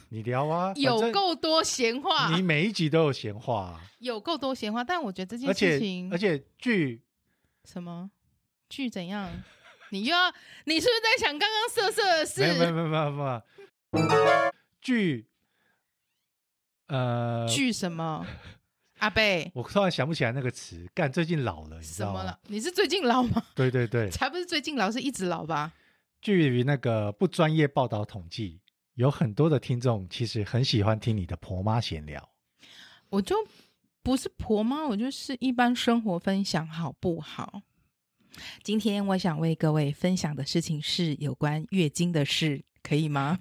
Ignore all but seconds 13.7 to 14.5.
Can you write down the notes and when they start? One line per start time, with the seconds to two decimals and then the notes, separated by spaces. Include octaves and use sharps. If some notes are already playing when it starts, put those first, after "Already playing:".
13.93 A2 D#3 E3 E6 D7
14.09 A4 C#5 F#5 A5 A#5 D#6
14.25 E4 C#5 D5 F5 C6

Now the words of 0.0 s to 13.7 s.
你聊啊， 有够多闲话。你每一集都有闲话，有够多闲话。但我觉得这件事情，而且，剧什么剧怎样？你又要？你是不是在想刚刚色色的事？没有没有没有没有没有